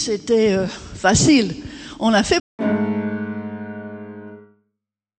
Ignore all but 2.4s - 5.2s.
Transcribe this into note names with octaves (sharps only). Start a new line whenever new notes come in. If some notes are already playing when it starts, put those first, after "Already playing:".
G#2 G#3 A3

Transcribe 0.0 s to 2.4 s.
c'était facile. On l'a fait